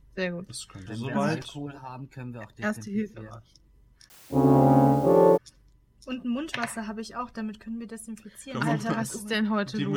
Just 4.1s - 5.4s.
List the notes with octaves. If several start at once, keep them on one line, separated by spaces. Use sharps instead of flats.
D2 C#3 C4
D#3 F3 D4 G4 A4 C#5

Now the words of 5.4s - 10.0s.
Und ein Mundwasser habe ich auch, damit können wir desinfizieren. Alter, was ist denn heute Die los?